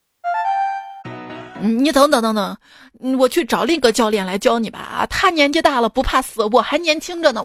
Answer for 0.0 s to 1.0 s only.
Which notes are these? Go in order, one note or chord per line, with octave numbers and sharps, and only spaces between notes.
F5
A5
G5